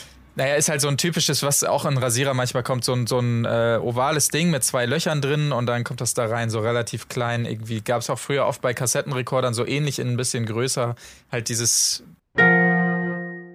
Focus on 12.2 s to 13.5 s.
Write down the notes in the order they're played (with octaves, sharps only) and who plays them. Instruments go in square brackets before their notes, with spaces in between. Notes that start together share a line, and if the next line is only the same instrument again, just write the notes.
[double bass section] F3 [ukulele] A#4 F#5 [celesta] A#6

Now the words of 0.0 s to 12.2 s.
Naja, ist halt so ein typisches, was auch in Rasierer manchmal kommt, so ein, so ein äh, ovales Ding mit zwei Löchern drin und dann kommt das da rein, so relativ klein. Irgendwie gab es auch früher oft bei Kassettenrekordern so ähnlich in ein bisschen größer. Halt dieses,